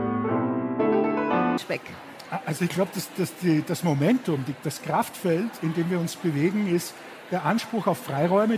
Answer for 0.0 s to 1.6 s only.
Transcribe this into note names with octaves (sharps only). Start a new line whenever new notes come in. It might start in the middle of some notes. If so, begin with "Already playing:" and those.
Already playing: A2 G3 B3
A4
B2 G3 C4 E4 G4
D3 A3 E4 A4
G4
A4
B4
F3 B3 D4